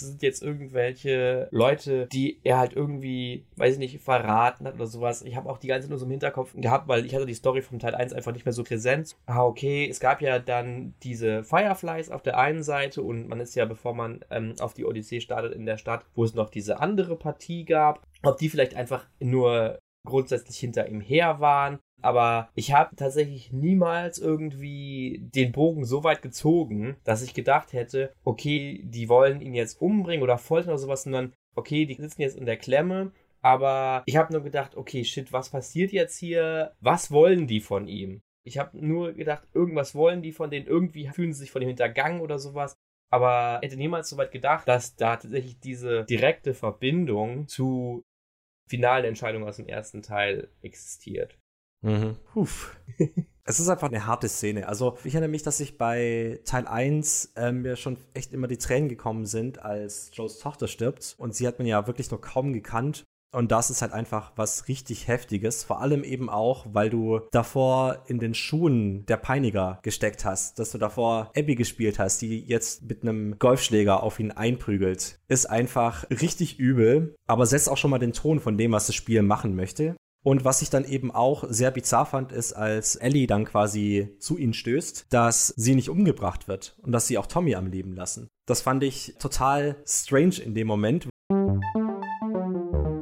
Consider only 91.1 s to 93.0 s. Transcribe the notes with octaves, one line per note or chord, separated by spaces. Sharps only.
G3
G2
A5
A3
G3
A5
A3
F#3
F3
D2
D#3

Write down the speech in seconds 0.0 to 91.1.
sind jetzt irgendwelche Leute, die er halt irgendwie, weiß ich nicht, verraten hat oder sowas. Ich habe auch die ganze Zeit nur so im Hinterkopf gehabt, weil ich hatte die Story vom Teil 1 einfach nicht mehr so präsent. Ah, okay, es gab ja dann diese Fireflies auf der einen Seite und man ist ja, bevor man ähm, auf die Odyssee startet in der Stadt, wo es noch diese andere Partie gab, ob die vielleicht einfach nur grundsätzlich hinter ihm her waren. Aber ich habe tatsächlich niemals irgendwie den Bogen so weit gezogen, dass ich gedacht hätte, okay, die wollen ihn jetzt umbringen oder foltern oder sowas, sondern okay, die sitzen jetzt in der Klemme. Aber ich habe nur gedacht, okay, shit, was passiert jetzt hier? Was wollen die von ihm? Ich habe nur gedacht, irgendwas wollen die von denen, irgendwie fühlen sie sich von ihm hintergangen oder sowas aber hätte niemals so weit gedacht, dass da tatsächlich diese direkte Verbindung zu finalen Entscheidungen aus dem ersten Teil existiert. Mhm. es ist einfach eine harte Szene. Also ich erinnere mich, dass ich bei Teil 1 ähm, mir schon echt immer die Tränen gekommen sind, als Joes Tochter stirbt. Und sie hat man ja wirklich noch kaum gekannt. Und das ist halt einfach was richtig Heftiges. Vor allem eben auch, weil du davor in den Schuhen der Peiniger gesteckt hast. Dass du davor Abby gespielt hast, die jetzt mit einem Golfschläger auf ihn einprügelt. Ist einfach richtig übel, aber setzt auch schon mal den Ton von dem, was das Spiel machen möchte. Und was ich dann eben auch sehr bizarr fand, ist, als Ellie dann quasi zu ihnen stößt, dass sie nicht umgebracht wird und dass sie auch Tommy am Leben lassen. Das fand ich total strange in dem Moment,